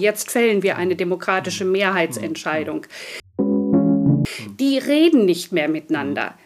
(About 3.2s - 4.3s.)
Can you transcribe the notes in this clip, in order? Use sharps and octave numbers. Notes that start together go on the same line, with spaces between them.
G#3 C#4 F#4 B4
E3 G#3 C#4 F4
C#3 E3 A3 D4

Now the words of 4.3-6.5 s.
Die reden nicht mehr miteinander.